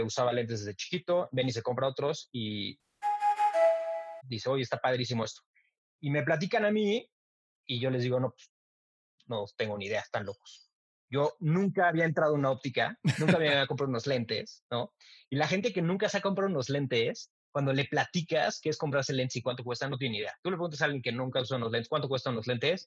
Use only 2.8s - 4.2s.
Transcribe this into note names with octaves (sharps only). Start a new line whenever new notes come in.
G#5
G#5
G#5
E5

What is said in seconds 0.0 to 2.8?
usaba lentes desde chiquito, Benny se compra otros y